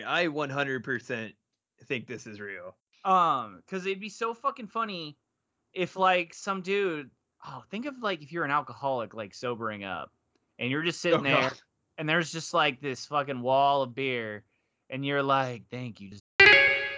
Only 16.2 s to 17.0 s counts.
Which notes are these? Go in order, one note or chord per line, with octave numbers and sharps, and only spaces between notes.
G4
G#4
C#5